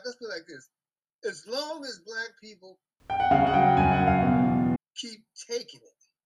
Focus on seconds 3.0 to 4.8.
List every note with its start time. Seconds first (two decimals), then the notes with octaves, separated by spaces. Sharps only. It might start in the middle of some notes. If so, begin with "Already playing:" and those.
3.10 G5
3.20 F#5
3.31 C#3 F5
3.47 F#5
3.54 F#3 G5
3.77 F#2 G#5
3.92 F#5
4.00 F#2
4.07 F5
4.22 B2
4.45 E2